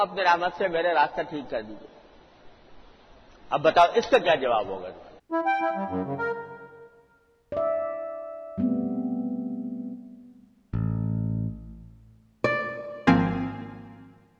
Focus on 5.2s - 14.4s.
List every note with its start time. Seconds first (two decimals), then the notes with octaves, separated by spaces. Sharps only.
5.31 E4
5.46 G5
5.61 E4
5.76 G3
5.89 F#2
6.05 C#3
6.18 A#4
7.52 D5 E5
8.58 G3 A3 B3 C4
10.74 A1
12.44 D5
13.07 G#1 F3 A#3 C4 G#5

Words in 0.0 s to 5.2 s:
اپنے رحمت سے میرے راستہ ٹھیک کر دیجیے اب بتاؤ، اس کا کیا جواب ہوگا؟